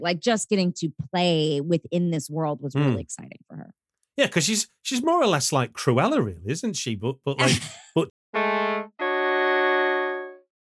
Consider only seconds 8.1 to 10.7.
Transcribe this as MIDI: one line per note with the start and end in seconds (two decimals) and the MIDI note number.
8.34 8.80 56
8.34 8.80 57
9.01 10.38 62
9.01 10.38 66
9.01 10.38 73
9.01 10.38 75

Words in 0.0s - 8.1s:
like just getting to play within this world was really Mm. exciting for her. Yeah, because she's she's more or less like Cruella, really, isn't she? But but like but